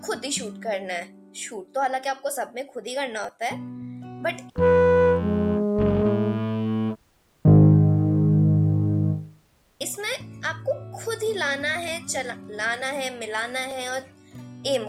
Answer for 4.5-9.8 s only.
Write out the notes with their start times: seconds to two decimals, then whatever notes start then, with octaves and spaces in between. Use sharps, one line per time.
4.58 F2 B4
5.20 G#3
5.78 F#1 F#2
6.05 A2
7.45 G#2 D#3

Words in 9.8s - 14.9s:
इसमें आपको खुद ही लाना है, चला, लाना है, मिलाना है, और एम